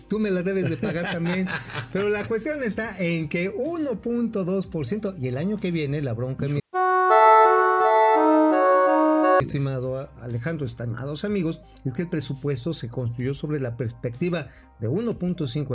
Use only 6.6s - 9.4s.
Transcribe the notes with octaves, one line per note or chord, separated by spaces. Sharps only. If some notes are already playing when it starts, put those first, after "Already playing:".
F#4
A4 E5
F#4
A4 E5
D#4
F#4 C#5
D#4
F#4 C#5